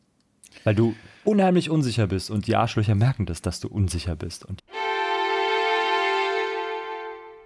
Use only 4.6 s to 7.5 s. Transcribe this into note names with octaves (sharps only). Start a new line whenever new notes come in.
F4 G4 A4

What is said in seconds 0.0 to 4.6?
Weil du unheimlich unsicher bist und die Arschlöcher merken das, dass du unsicher bist und